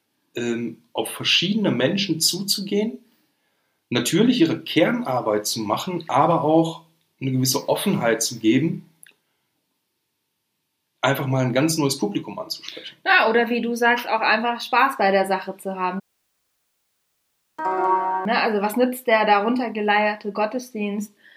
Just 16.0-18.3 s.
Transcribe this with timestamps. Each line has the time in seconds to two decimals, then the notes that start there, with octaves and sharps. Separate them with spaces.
17.58 D#4
17.65 F#3
17.71 F#4
17.77 F4
17.84 F#3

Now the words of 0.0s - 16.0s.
ähm, auf verschiedene Menschen zuzugehen, natürlich ihre Kernarbeit zu machen, aber auch eine gewisse Offenheit zu geben, einfach mal ein ganz neues Publikum anzusprechen. Ja, oder wie du sagst, auch einfach Spaß bei der Sache zu haben.